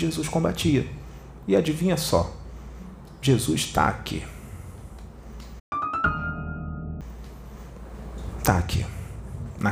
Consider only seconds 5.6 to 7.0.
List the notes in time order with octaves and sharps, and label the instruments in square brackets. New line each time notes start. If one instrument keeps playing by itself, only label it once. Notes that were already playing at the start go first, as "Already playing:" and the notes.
[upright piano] D6
D#6
E6
[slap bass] E1 D#2 D3 G3 [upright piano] D#6 F6